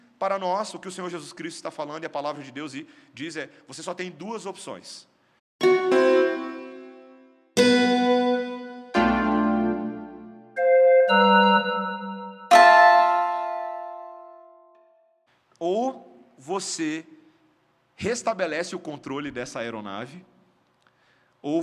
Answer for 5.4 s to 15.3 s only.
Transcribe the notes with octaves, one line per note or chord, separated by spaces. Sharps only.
F#4 C#6
C4 E4
B3 B4
B1 A3 D4 F4 G5
C5 F5
G3 B4 A#5 E6
F4 E5 A5